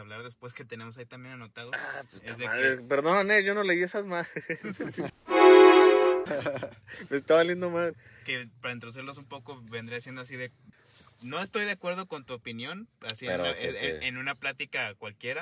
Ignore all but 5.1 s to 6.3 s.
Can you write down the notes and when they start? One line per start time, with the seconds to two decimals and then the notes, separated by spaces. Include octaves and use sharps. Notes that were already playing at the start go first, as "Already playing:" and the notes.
5.30 E4 F#4 G#4 C5